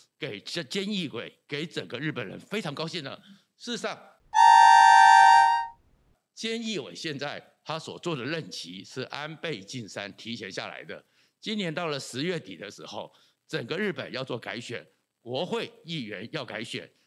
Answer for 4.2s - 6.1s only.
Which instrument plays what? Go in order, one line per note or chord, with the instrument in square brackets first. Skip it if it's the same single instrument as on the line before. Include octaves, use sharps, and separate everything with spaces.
[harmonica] G5 A5 A#5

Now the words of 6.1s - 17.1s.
菅义伟现在他所做的任期是安倍晋三提前下来的。今年到了十月底的时候，整个日本要做改选，国会议员要改选，